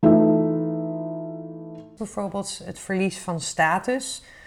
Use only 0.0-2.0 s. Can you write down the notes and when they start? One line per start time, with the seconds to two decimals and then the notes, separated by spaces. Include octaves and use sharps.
0.03 E3 A3 D#4 F4 A4 E5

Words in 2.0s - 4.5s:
bijvoorbeeld het verlies van status,